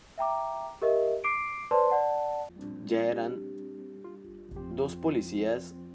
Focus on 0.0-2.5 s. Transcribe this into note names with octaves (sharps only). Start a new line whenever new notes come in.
E5 G5 A#5 D6
G4 A#4 D#5 E5
D6 C7 D7
B4 C5 D5 A5 C6
D5 F#5 A5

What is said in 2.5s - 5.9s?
ya eran dos policías